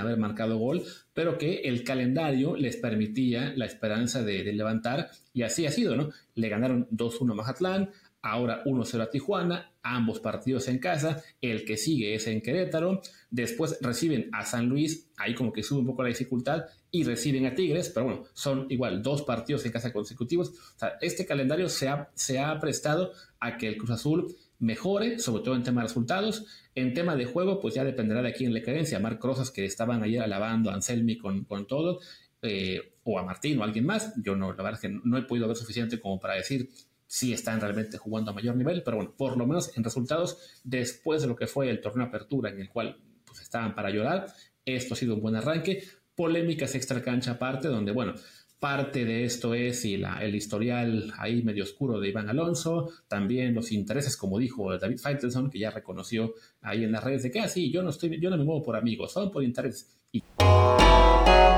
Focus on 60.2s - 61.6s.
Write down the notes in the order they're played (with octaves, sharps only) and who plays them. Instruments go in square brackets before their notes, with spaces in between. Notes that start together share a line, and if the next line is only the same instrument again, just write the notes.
[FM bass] F#2 [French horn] B2 [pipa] G#3
[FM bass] G1 [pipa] E3 F3 E4
[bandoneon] F#3 [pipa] G#4 [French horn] D#5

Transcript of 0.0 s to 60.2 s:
haber marcado gol, pero que el calendario les permitía la esperanza de, de levantar, y así ha sido, ¿no? Le ganaron 2-1 a Mazatlán, ahora 1-0 a Tijuana, ambos partidos en casa, el que sigue es en Querétaro, después reciben a San Luis, ahí como que sube un poco la dificultad, y reciben a Tigres, pero bueno, son igual dos partidos en casa consecutivos, o sea, este calendario se ha, se ha prestado a que el Cruz Azul mejore, sobre todo en tema de resultados. En tema de juego, pues ya dependerá de quién le creencia. Marc Rosas, que estaban ayer alabando a Anselmi con, con todo, eh, o a Martín o a alguien más. Yo no, la verdad es que no he podido ver suficiente como para decir si están realmente jugando a mayor nivel, pero bueno, por lo menos en resultados, después de lo que fue el torneo apertura en el cual pues estaban para llorar, esto ha sido un buen arranque. Polémicas extra cancha aparte, donde bueno, Parte de esto es y la, el historial ahí medio oscuro de Iván Alonso, también los intereses, como dijo David Faitelson, que ya reconoció ahí en las redes de que, así ah, yo no estoy, yo no me muevo por amigos, son por interés, y